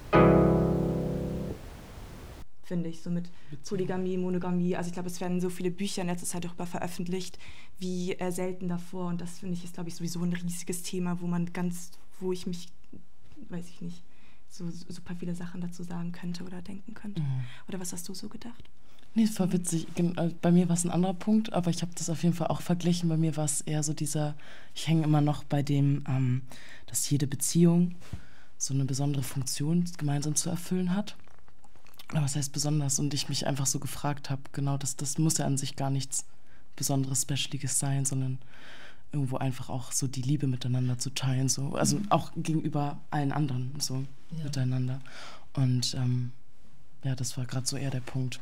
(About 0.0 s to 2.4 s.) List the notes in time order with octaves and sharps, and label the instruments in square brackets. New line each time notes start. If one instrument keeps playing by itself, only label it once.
[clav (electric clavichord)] C2 E3 F#3 E4 G#4 D#5